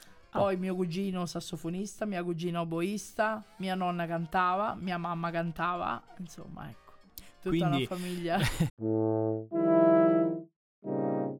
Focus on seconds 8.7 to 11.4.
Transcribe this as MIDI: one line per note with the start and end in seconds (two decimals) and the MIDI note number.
8.81 9.39 45
9.54 10.40 51
9.54 10.40 53
9.54 10.40 55
9.54 10.40 64
10.85 11.32 46
10.85 11.32 49
10.85 11.32 55
10.85 11.32 58
10.85 11.32 60
10.85 11.32 63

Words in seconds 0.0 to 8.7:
poi mio cugino sassofonista, mia cugina oboista, mia nonna cantava, mia mamma cantava, insomma, ecco. Tutta Quindi famiglia.